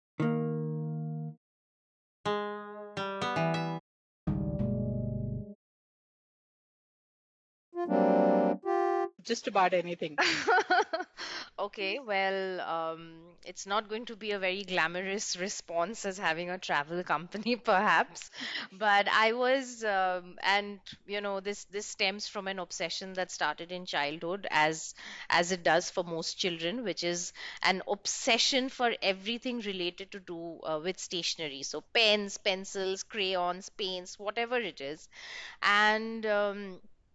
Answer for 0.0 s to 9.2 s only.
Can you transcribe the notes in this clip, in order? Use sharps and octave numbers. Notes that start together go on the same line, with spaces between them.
D#3 A#3
G#3
G3
B3
E3
E5
G#1 C#2 D#3 G3
G1 B2 G#3 A#3
F4
F#3 G3 A#3 C4 D4
F4 G4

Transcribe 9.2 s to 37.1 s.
just about anything? okay, well, um, it's not going to be a very glamorous response as having a travel company, perhaps. But I was, um, and you know, this this stems from an obsession that started in childhood, as as it does for most children, which is an obsession for everything related to do uh, with stationery. So pens, pencils, crayons, paints, whatever it is. And and um,